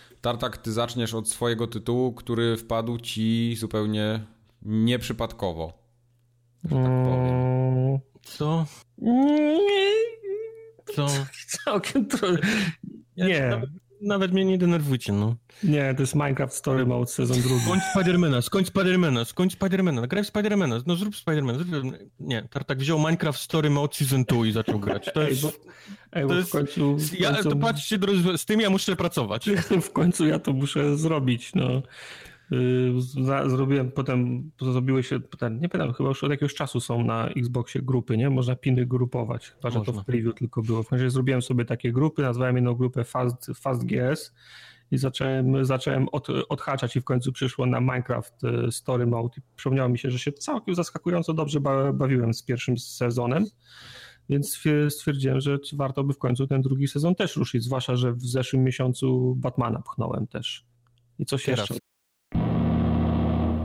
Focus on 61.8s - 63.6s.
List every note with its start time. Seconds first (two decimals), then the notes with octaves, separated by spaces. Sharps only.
62.34 E2 A#2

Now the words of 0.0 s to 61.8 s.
Tartak, ty zaczniesz od swojego tytułu, który wpadł ci zupełnie nieprzypadkowo. Że tak powiem. Mm, Co? Co? Całkiem trochę. Ja Nie, Nawet, nawet mnie nie denerwujcie, no. nie, to jest Minecraft Story Mode sezon drugi. Skończ Spidermana, skończ Spidermana, skończ Spidermana, graj w Spidermana, no zrób Spidermana. Zrób... Nie, Tartak wziął Minecraft Story Mode Season 2 i zaczął grać. To Ej, jest... bo, ej, to jest- w końcu, w Ja, końcu, to patrzcie, drodzy, z tym ja muszę pracować. w końcu ja to muszę zrobić, no. Yy, Zrobiłem potem, zrobiły się, nie pamiętam, chyba już od jakiegoś czasu są na Xboxie grupy, nie? Można piny grupować, chyba że to w preview tylko było. W każdym razie zrobiłem sobie takie grupy, nazwałem jedną grupę Fast, Fast GS i zacząłem, zacząłem od, odhaczać i w końcu przyszło na Minecraft y, Story Mode i przypomniało mi się, że się całkiem zaskakująco dobrze ba- bawiłem z pierwszym sezonem. Więc stwierdziłem, że warto by w końcu ten drugi sezon też ruszyć, zwłaszcza, że w zeszłym miesiącu Batmana pchnąłem też. I coś jeszcze.